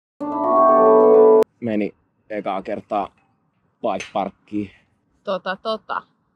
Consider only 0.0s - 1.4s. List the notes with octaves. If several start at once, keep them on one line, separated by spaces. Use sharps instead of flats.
D4
E4
F#4
B2
G4
A4
F#3
B4
B2 A4
B4